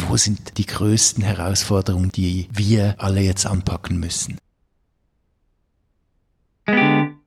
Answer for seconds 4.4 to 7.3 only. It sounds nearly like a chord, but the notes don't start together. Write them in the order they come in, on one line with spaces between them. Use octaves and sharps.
G#3 B3 G4 D3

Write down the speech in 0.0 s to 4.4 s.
Wo sind die größten Herausforderungen, die wir alle jetzt anpacken müssen?